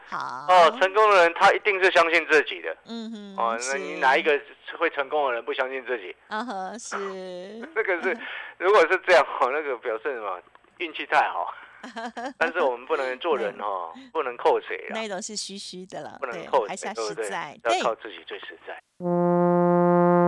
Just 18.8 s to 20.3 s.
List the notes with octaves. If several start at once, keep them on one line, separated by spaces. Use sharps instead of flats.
F3